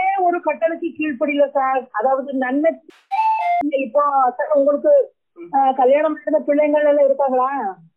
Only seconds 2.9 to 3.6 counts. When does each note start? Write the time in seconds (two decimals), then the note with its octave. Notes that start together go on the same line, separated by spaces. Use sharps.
3.11 G5
3.16 A5
3.40 F5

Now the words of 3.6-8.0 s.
இப்போ சார் உங்களுக்கு கல்யாணம் பண்ண பிள்ளைங்கள் எல்லாம் இருக்காங்களா?